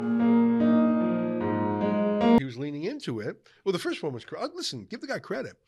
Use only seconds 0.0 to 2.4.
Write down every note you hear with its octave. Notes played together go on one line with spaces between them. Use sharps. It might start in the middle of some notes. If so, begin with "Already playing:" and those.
Already playing: A#2 G#4
A#3
A#2 D#4
F3
G#2
G#3
A#3